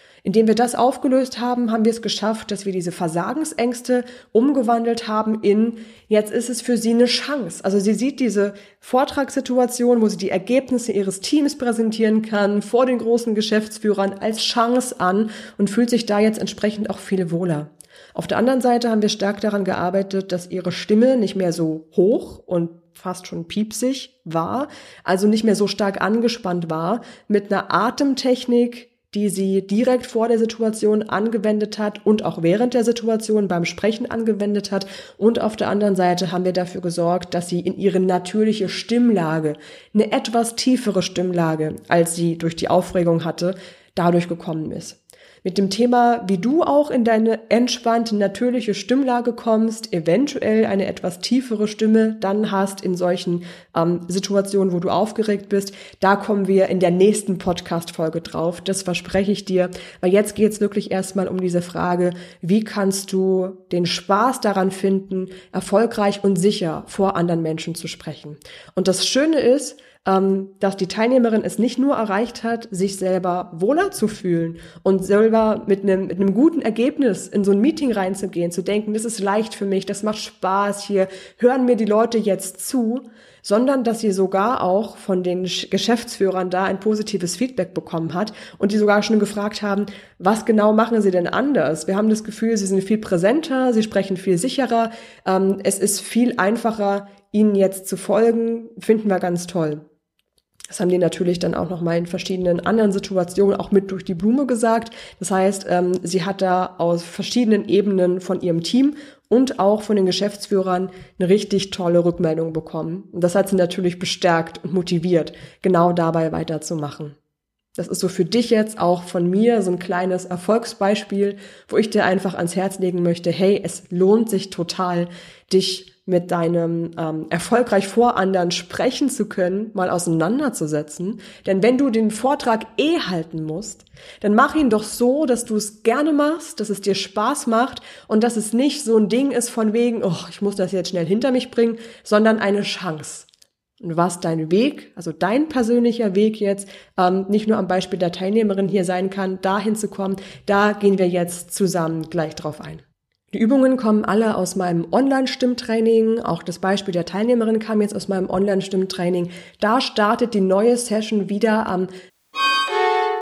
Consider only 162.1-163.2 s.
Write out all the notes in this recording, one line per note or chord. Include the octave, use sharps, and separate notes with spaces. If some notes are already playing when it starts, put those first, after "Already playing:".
C#6 D#6 G6
F#4 G#4 A4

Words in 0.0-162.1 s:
Indem wir das aufgelöst haben, haben wir es geschafft, dass wir diese Versagensängste umgewandelt haben in, jetzt ist es für sie eine Chance. Also sie sieht diese Vortragssituation, wo sie die Ergebnisse ihres Teams präsentieren kann, vor den großen Geschäftsführern als Chance an und fühlt sich da jetzt entsprechend auch viel wohler. Auf der anderen Seite haben wir stark daran gearbeitet, dass ihre Stimme nicht mehr so hoch und fast schon piepsig war, also nicht mehr so stark angespannt war, mit einer Atemtechnik, die sie direkt vor der Situation angewendet hat und auch während der Situation beim Sprechen angewendet hat. Und auf der anderen Seite haben wir dafür gesorgt, dass sie in ihre natürliche Stimmlage, eine etwas tiefere Stimmlage, als sie durch die Aufregung hatte, dadurch gekommen ist mit dem Thema, wie du auch in deine entspannte, natürliche Stimmlage kommst, eventuell eine etwas tiefere Stimme dann hast in solchen ähm, Situationen, wo du aufgeregt bist. Da kommen wir in der nächsten Podcast-Folge drauf. Das verspreche ich dir. Weil jetzt geht es wirklich erstmal um diese Frage, wie kannst du den Spaß daran finden, erfolgreich und sicher vor anderen Menschen zu sprechen. Und das Schöne ist, dass die Teilnehmerin es nicht nur erreicht hat, sich selber wohler zu fühlen und selber mit einem, mit guten Ergebnis in so ein Meeting reinzugehen, zu denken, das ist leicht für mich, das macht Spaß, hier hören mir die Leute jetzt zu, sondern dass sie sogar auch von den Geschäftsführern da ein positives Feedback bekommen hat und die sogar schon gefragt haben, was genau machen sie denn anders? Wir haben das Gefühl, sie sind viel präsenter, sie sprechen viel sicherer, ähm, es ist viel einfacher, ihnen jetzt zu folgen, finden wir ganz toll. Das haben die natürlich dann auch noch mal in verschiedenen anderen Situationen auch mit durch die Blume gesagt. Das heißt, ähm, sie hat da aus verschiedenen Ebenen von ihrem Team und auch von den Geschäftsführern eine richtig tolle Rückmeldung bekommen. Und das hat sie natürlich bestärkt und motiviert, genau dabei weiterzumachen. Das ist so für dich jetzt auch von mir so ein kleines Erfolgsbeispiel, wo ich dir einfach ans Herz legen möchte, hey, es lohnt sich total, dich mit deinem ähm, erfolgreich vor anderen sprechen zu können, mal auseinanderzusetzen. Denn wenn du den Vortrag eh halten musst, dann mach ihn doch so, dass du es gerne machst, dass es dir Spaß macht und dass es nicht so ein Ding ist von wegen, oh, ich muss das jetzt schnell hinter mich bringen, sondern eine Chance. Und was dein Weg, also dein persönlicher Weg jetzt, ähm, nicht nur am Beispiel der Teilnehmerin hier sein kann, dahin zu kommen, da gehen wir jetzt zusammen gleich drauf ein. Die Übungen kommen alle aus meinem Online-Stimmtraining. Auch das Beispiel der Teilnehmerin kam jetzt aus meinem Online-Stimmtraining. Da startet die neue Session wieder am